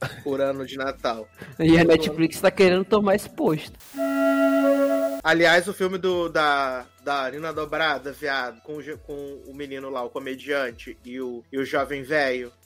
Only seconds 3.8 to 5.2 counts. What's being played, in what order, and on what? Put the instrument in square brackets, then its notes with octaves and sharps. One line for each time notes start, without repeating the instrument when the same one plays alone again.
[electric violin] C#4 [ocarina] E5
[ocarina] E5
C#5
C#5
E5
E5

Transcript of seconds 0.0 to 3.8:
por ano de Natal. E a Netflix tá querendo tomar esse posto.